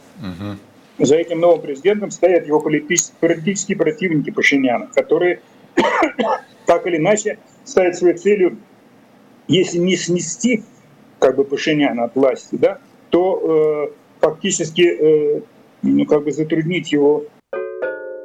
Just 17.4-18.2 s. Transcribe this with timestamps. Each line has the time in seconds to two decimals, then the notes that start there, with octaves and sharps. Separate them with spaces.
17.53 F#4 A4 C#5
17.82 D#4 G#4 C5 D#5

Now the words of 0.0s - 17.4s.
Угу. За этим новым президентом стоят его политические противники Пашиняна, которые так или иначе ставят своей целью, если не снести как бы Пашиняна от власти, да, то э, фактически э, ну, как бы затруднить его